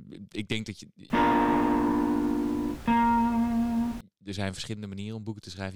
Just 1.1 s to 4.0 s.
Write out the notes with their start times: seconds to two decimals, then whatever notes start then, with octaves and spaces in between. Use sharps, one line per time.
1.13 A#3 B3 D4 F4 A#4
2.88 A#3